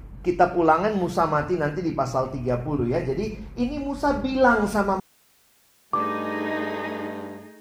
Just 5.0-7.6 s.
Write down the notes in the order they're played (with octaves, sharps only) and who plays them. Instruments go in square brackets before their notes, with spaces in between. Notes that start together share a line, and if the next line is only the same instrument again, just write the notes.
[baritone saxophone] G2 [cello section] A3 D#4 G#4 [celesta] D6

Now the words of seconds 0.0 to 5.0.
kitab ulangan Musa mati nanti di pasal 30 ya. Jadi ini Musa bilang sama